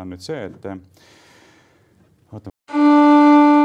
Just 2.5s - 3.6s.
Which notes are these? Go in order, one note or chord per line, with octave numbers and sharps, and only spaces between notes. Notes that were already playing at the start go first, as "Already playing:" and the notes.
D4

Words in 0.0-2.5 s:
on nüüd see, et oota,